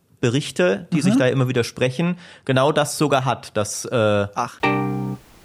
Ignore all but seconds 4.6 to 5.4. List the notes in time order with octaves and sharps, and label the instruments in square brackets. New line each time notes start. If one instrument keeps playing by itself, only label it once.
[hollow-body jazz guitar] C2 D4 G4 A#4 A5 A#5